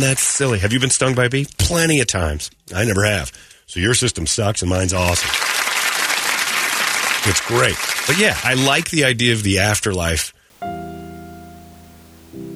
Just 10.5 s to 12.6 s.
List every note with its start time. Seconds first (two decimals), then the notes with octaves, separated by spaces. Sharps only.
10.62 E2 E3 G3 F5
12.33 C3 E3 G3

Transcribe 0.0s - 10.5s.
That's silly. Have you been stung by a bee? Plenty of times. I never have. So your system sucks and mine's awesome. It's great. But yeah, I like the idea of the afterlife